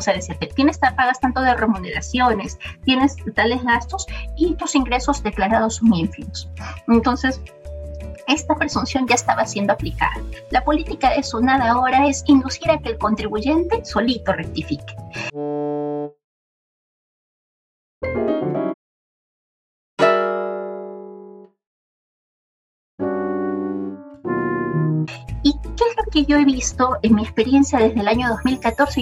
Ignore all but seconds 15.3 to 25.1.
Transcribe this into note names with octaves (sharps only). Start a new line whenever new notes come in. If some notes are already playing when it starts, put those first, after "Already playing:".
D3
E1 C5 C7
A#3 F4 G4 G#4 D#5 E5
C#4 D#4
D3 F3 F#3 C4
F#3 G3 C#4 D#4 E4
G3 F#4 G#4 A#4 D5 E5
G2 C#4 D4 F#4 D5
D#2 B2 F#3 F4
D#3